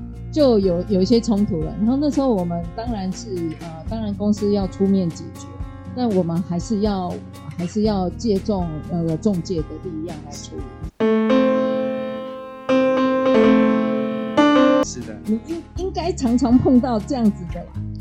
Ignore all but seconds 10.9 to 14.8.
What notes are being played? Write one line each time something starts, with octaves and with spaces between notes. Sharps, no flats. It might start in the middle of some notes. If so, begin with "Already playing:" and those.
A3
C4
C4
C4
C4
A3
C4
D4
C4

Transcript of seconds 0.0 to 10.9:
就有有一些冲突了。然后那时候我们当然是呃，当然公司要出面解决，但我们还是要还是要借重呃中介的力量来处理。